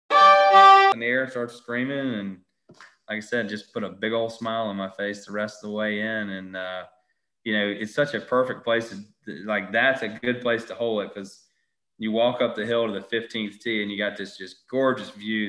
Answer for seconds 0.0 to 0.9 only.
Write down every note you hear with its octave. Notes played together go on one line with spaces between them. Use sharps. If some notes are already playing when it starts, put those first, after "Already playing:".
D5 G5
G4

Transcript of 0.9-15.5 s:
in the air, starts screaming, and like I said, just put a big old smile on my face the rest of the way in. And uh, you know, it's such a perfect place. To, like that's a good place to hold it because you walk up the hill to the 15th tee, and you got this just gorgeous view